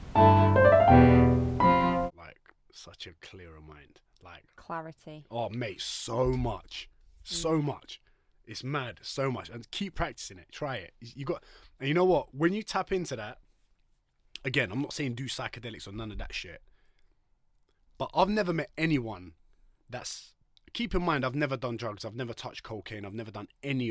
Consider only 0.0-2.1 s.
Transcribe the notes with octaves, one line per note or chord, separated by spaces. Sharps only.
G2 D3 A3 E4 A5
C5
D5
E5
F5
E2 B2 G3 B3 G5
F3 C4 F4 B5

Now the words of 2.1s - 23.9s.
Like such a clearer mind. Like, Clarity. oh mate, so much, so mm. much. It's mad, so much. And keep practicing it. Try it. You got, and you know what? When you tap into that, again, I'm not saying do psychedelics or none of that shit. But I've never met anyone that's keep in mind I've never done drugs, I've never touched cocaine, I've never done any